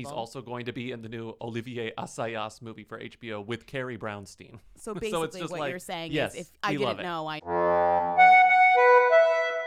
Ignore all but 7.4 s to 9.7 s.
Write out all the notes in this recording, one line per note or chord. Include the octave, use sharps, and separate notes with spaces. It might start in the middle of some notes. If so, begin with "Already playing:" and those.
F2
F#5
F#5
B4
E5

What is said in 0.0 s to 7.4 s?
And he's also going to be in the new Olivier Assayas movie for HBO with Carrie Brownstein. So it's basically, just what like, you're saying yes, is, if I didn't know, I